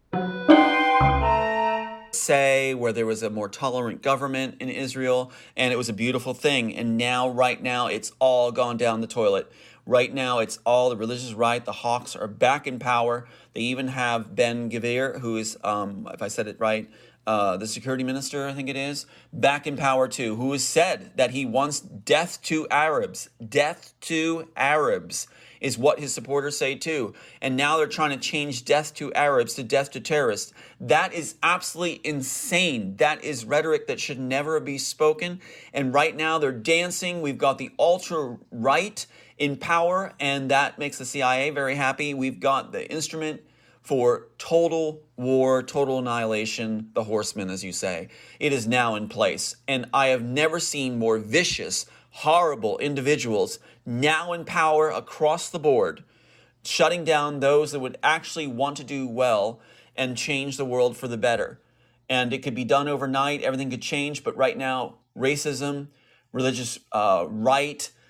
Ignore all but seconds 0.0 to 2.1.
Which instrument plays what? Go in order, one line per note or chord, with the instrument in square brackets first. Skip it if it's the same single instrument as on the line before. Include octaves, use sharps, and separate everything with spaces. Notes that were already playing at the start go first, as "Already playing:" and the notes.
[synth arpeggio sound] F#3 [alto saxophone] B4
[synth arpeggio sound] D4 D#4 F#5 [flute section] G5 C6
[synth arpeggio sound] C#2
[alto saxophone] A3 [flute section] A#5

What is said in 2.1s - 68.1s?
say, where there was a more tolerant government in Israel, and it was a beautiful thing. And now, right now, it's all gone down the toilet. Right now, it's all the religious right. The Hawks are back in power. They even have Ben Gvir, who is, um, if I said it right, uh, the security minister, I think it is, back in power too, who has said that he wants death to Arabs. Death to Arabs is what his supporters say too. And now they're trying to change death to Arabs to death to terrorists. That is absolutely insane. That is rhetoric that should never be spoken. And right now they're dancing. We've got the ultra right in power, and that makes the CIA very happy. We've got the instrument for total war, total annihilation, the horsemen, as you say. It is now in place. And I have never seen more vicious, horrible individuals now in power across the board, shutting down those that would actually want to do well and change the world for the better. And it could be done overnight, everything could change, but right now, racism, religious uh, right,